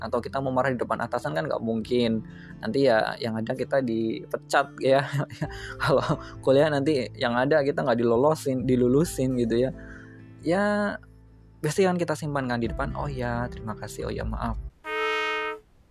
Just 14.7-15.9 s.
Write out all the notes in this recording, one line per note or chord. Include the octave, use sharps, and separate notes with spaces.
D#4 A4